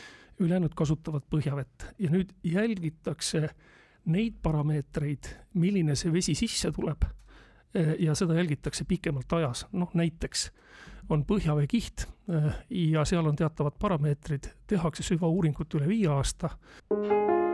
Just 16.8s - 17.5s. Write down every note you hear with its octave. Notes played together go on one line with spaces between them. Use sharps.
G#3
G#4
F4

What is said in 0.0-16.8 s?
ülejäänud kasutavad põhjavett ja nüüd jälgitakse neid parameetreid, milline see vesi sisse tuleb ja seda jälgitakse pikemalt ajas, noh näiteks on põhjaveekiht eh, ja seal on teatavad parameetrid, tehakse süvauuringut üle viie aasta.